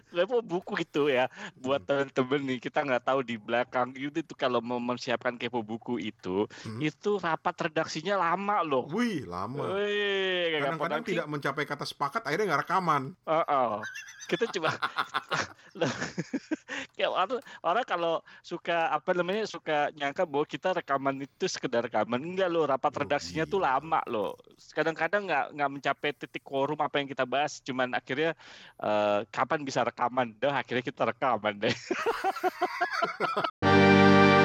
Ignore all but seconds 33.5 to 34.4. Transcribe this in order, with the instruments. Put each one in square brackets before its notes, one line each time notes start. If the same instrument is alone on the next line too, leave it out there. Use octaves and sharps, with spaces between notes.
[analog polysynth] G2 [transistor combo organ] D3 G3 A#3 D4 G4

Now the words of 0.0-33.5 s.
kepo buku itu ya buat temen-temen nih kita nggak tahu di belakang itu tuh kalau mau mempersiapkan kepo buku itu Hmm. itu rapat redaksinya lama loh. Wih, lama. Kadang-kadang tidak mencapai kata sepakat, akhirnya nggak rekaman. Oh, oh. Kita coba ya orang, orang kalau suka apa namanya suka nyangka bahwa kita rekaman itu sekedar rekaman. Enggak loh rapat Oh, redaksinya iya. tuh lama loh. Kadang-kadang nggak nggak mencapai titik quorum apa yang kita bahas. Cuman akhirnya eh, kapan bisa rekaman? Dah akhirnya kita rekaman deh.